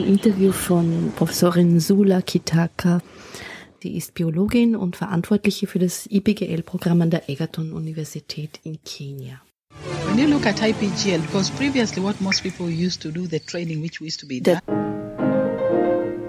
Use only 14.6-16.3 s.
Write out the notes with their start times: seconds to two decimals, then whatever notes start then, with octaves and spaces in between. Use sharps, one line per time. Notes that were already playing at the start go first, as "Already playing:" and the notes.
14.68 D#3 G#3 D#4 G#4
15.18 D#3 G#3 C4 A#4
15.32 C5
15.45 A#4
15.58 C5
15.69 F3 A#3 D#4 A#4
15.84 C5
15.98 A#4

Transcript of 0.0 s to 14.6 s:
Interview von Professorin Sula Kitaka. Die ist Biologin und Verantwortliche für das IPGL-Programm an der Egerton-Universität in Kenia. Der